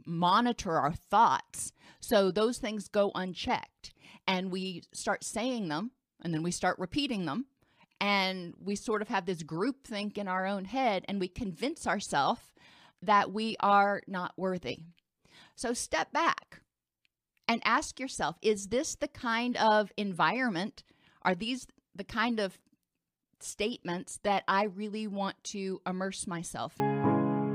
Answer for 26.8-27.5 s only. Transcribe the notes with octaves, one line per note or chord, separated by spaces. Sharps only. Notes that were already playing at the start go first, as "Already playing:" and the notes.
Already playing: C#3 G#3 G#4 G#5
C#3 E3 G#3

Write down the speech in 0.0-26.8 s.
monitor our thoughts. So those things go unchecked and we start saying them and then we start repeating them and we sort of have this group think in our own head and we convince ourselves that we are not worthy. So step back and ask yourself is this the kind of environment, are these the kind of statements that I really want to immerse myself